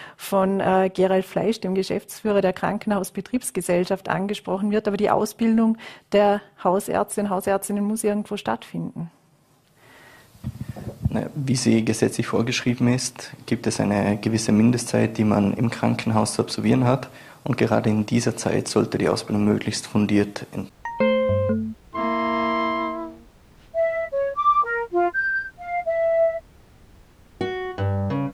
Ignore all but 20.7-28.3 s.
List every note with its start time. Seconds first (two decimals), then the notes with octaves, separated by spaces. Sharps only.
20.85 A#5
21.00 A3 C5
21.29 G2
21.49 A3
21.95 A#3 E4 C6
23.75 E5
24.11 C#5
24.36 D6
24.64 A#4
24.93 F4
25.15 G6
25.59 F5
25.87 E5
27.41 F#4
27.78 G2
28.10 C#3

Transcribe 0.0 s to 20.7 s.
von äh, Gerald Fleisch, dem Geschäftsführer der Krankenhausbetriebsgesellschaft, angesprochen wird. Aber die Ausbildung der Hausärztinnen Hausärztinnen muss irgendwo stattfinden. Wie sie gesetzlich vorgeschrieben ist, gibt es eine gewisse Mindestzeit, die man im Krankenhaus zu absolvieren hat. Und gerade in dieser Zeit sollte die Ausbildung möglichst fundiert